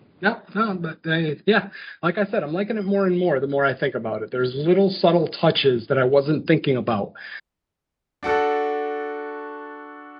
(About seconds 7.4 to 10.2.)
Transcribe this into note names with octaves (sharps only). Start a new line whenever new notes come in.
D4 F#4 A4 F#6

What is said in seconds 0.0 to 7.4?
No, no, but yeah, like I said, I'm liking it more and more the more I think about it. There's little subtle touches that I wasn't thinking about